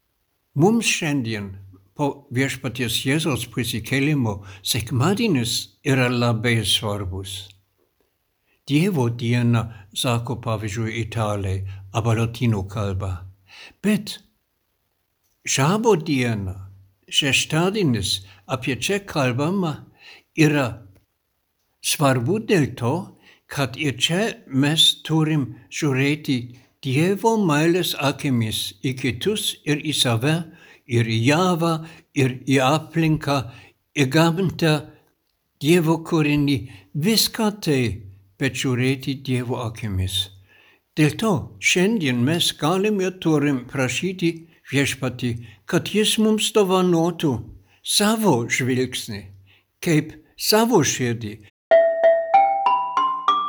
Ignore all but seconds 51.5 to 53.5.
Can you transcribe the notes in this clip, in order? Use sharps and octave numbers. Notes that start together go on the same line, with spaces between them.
E5
E5
G5
B5
C6
D6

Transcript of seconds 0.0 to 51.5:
mums šiandien po viešpaties Jėzaus prisikėlimo sekmadienis yra labai svarbus. Dievo diena, sako pavyzdžiui italai, arba latino kalba. Bet Šabo diena, šeštadienis, apie čia kalbama, yra svarbu dėl to, kad ir čia mes turim žiūrėti Dievo meilės akimis į kitus ir į save, ir į javą, ir į aplinką, į gamtą, Dievo kūrinį, viską tai, bet žiūrėti Dievo akimis. Dėl to šiandien mes galim ir turim prašyti viešpatį, kad jis mums dovanotų savo žvilgsnį, kaip savo širdį,